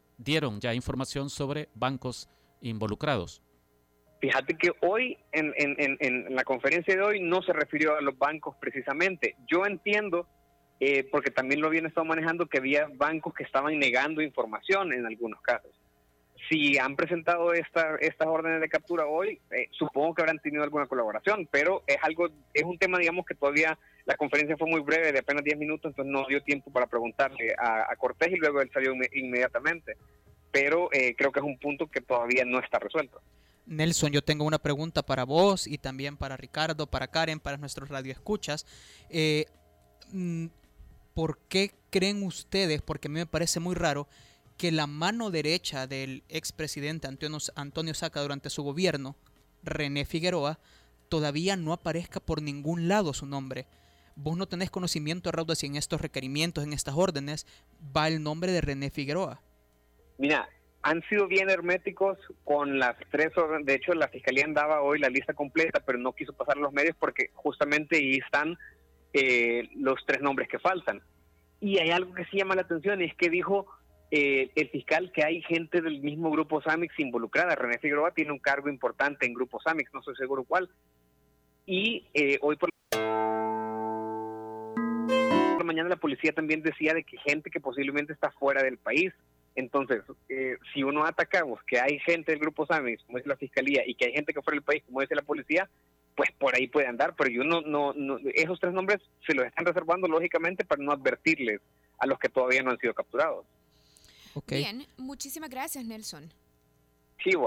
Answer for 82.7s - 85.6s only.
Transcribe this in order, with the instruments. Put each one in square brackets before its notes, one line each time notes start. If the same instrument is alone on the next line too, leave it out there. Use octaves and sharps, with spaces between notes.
[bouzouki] A2 [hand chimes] E5
[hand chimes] A#3
[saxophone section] C5
[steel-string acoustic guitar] D4 F#4 [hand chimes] E4 E5 B5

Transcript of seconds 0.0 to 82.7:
dieron ya información sobre bancos involucrados. Fíjate que hoy, en, la conferencia de hoy, no se refirió a los bancos precisamente. Yo entiendo, eh, porque también lo habían estado manejando, que había bancos que estaban negando información en algunos casos si han presentado esta, estas órdenes de captura hoy, eh, supongo que habrán tenido alguna colaboración, pero es algo, es un tema, digamos, que todavía la conferencia fue muy breve, de apenas 10 minutos, entonces no dio tiempo para preguntarle a, Cortés y luego él salió inmediatamente. Pero eh, creo que es un punto que todavía no está resuelto. Nelson, yo tengo una pregunta para vos y también para Ricardo, para Karen, para nuestros radioescuchas. Eh, mm, ¿Por qué creen ustedes, porque a mí me parece muy raro, que la mano derecha del expresidente Antonio, Antonio Saca durante su gobierno, René Figueroa, todavía no aparezca por ningún lado su nombre. Vos no tenés conocimiento, Raúl, de si en estos requerimientos, en estas órdenes, va el nombre de René Figueroa. Mira, han sido bien herméticos con las tres órdenes. De hecho, la fiscalía andaba hoy la lista completa, pero no quiso pasar los medios porque justamente ahí están eh, los tres nombres que faltan. Y hay algo que sí llama la atención, y es que dijo eh, el fiscal que hay gente del mismo grupo Samix involucrada. René Figueroa tiene un cargo importante en grupo Samix, no estoy seguro cuál. Y eh, hoy por